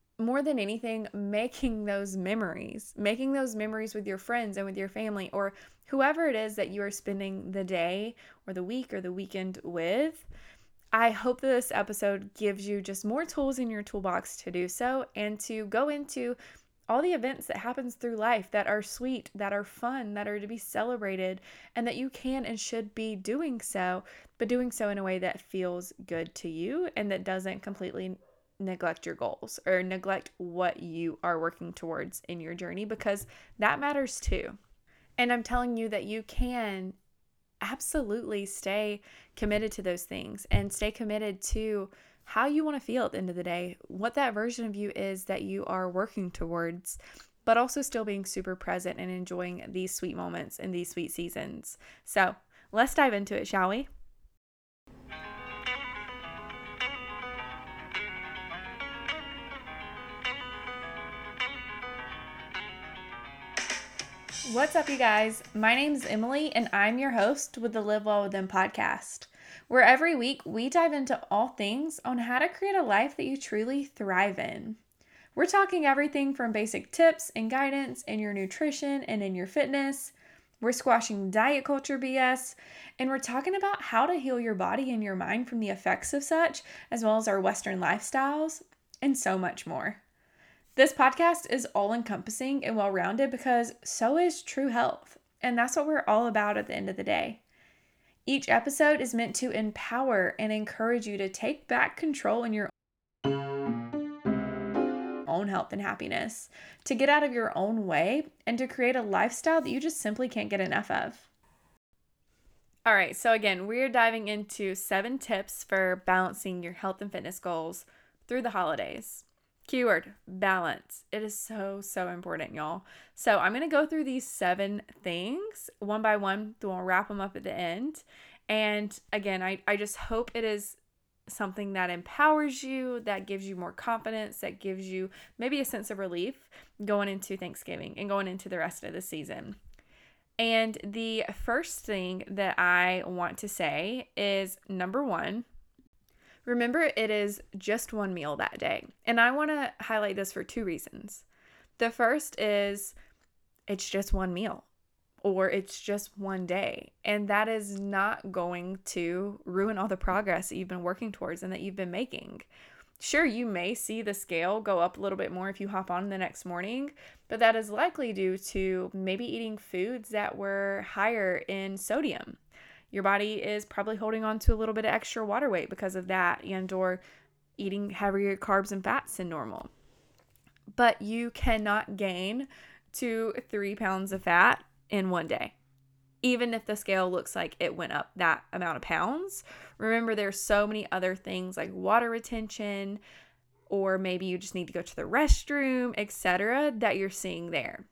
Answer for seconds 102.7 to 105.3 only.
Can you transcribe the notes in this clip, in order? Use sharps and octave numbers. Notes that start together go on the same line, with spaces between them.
C#3 F#7
A#2
D4
C#2 C3
C4 D4 F4 F#4 G#4